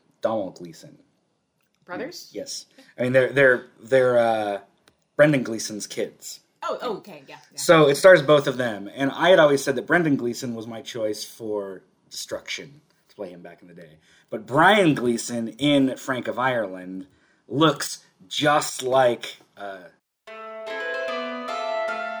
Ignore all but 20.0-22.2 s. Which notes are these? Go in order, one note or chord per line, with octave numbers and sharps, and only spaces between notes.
A3
C4 E4 A4
B4
C5
B3 D5
F4 A4 E5
A3 F5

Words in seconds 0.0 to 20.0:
Domhnall Gleeson. Brothers? Yes, I mean they're they're they're uh, Brendan Gleeson's kids. Oh, oh, okay, yeah. yeah. So it stars both of them, and I had always said that Brendan Gleeson was my choice for Destruction to play him back in the day. But Brian Gleeson in Frank of Ireland looks just like uh,